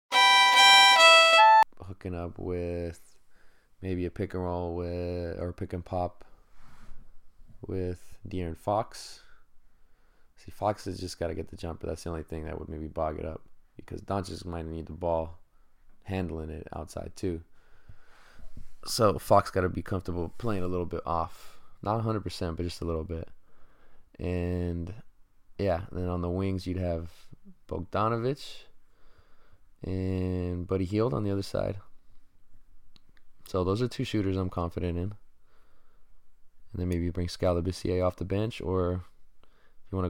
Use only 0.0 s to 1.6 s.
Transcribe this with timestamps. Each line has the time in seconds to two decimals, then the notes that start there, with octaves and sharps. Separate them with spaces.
0.13 G5 B5
0.55 G5
0.98 E5
1.39 A5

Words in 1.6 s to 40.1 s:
hooking up with maybe a pick and roll with or pick and pop with De'Aaron Fox. See, Fox has just got to get the jumper. That's the only thing that would maybe bog it up because Doncic might need the ball handling it outside too. So Fox got to be comfortable playing a little bit off, not 100%, but just a little bit. And yeah, then on the wings you'd have Bogdanovic and Buddy Hield on the other side. So those are two shooters I'm confident in. And then maybe you bring Skal Labissiere off the bench, or if you want to